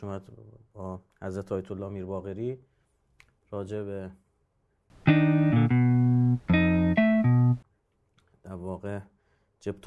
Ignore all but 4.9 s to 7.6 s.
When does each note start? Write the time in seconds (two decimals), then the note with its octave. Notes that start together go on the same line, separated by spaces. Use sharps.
5.07 D#3 D4 D#4
5.53 A#2 D3
5.70 B2
6.50 F2 D#4
6.97 A3 E5
7.24 B2